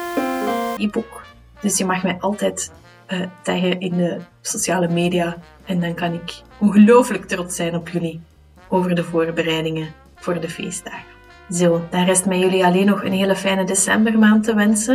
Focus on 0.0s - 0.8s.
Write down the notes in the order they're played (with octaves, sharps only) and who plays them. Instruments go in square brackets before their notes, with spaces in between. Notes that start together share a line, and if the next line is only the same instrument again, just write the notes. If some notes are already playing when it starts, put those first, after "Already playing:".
Already playing: [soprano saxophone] F4
[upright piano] C4
G#3
[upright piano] A#3 [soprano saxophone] C5